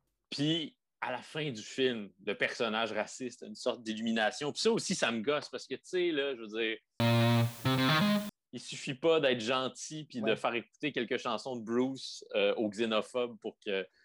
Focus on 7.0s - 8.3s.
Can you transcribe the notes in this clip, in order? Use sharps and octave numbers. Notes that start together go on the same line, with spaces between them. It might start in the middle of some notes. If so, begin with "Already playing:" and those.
Already playing: A#2
C3
C3
D#3
G#3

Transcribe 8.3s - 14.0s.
il suffit pas d'être gentil puis de faire écouter quelques chansons de Bruce aux xénophobes pour que